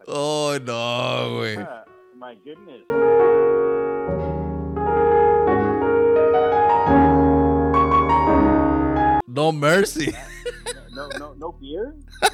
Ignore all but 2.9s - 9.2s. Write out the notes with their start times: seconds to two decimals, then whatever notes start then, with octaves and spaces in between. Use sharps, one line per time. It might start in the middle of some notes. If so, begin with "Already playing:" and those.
Already playing: C#3 A#3 C#4 A#4
3.02 G#4
3.19 F#4
4.07 D#2 C#3 F#3 C#4
4.76 G#4
4.86 A#4
4.97 G#4
5.11 G#4
5.46 G#2 G#3 C#4 F#4
5.65 G#4
5.81 A#4
6.16 D#5
6.34 F#5
6.44 F#5
6.52 G#5
6.69 A#5
6.86 D#2 C#3 A#3 C#4 G#5
7.74 C#6
7.91 C#6
8.09 A#5
8.27 C#2 C#3 G#3 D#4
8.96 G#5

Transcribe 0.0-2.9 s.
Oh, no, güey. Ah, my goodness.